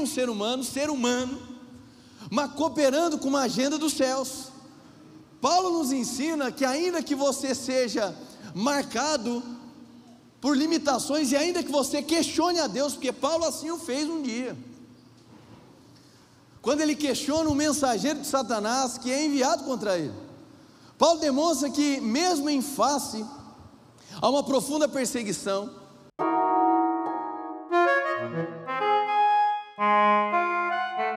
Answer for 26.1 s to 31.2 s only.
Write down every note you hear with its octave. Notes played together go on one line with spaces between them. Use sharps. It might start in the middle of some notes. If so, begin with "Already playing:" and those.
D#4 E4 F#4 A#4
G#5
F4
C#5
D#5
A#2
E3
C4
G#4
G#5
G#3
F4
F#5
A3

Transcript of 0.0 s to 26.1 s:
um ser humano, ser humano, mas cooperando com uma agenda dos céus. Paulo nos ensina que, ainda que você seja marcado por limitações, e ainda que você questione a Deus, porque Paulo assim o fez um dia. Quando ele questiona o mensageiro de Satanás que é enviado contra ele, Paulo demonstra que, mesmo em face Há uma profunda perseguição.